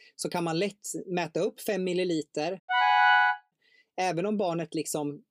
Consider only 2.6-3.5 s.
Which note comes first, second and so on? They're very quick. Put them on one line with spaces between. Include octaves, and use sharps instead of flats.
F#5 B5 F#6 G#5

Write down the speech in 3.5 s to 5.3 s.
även om barnet liksom,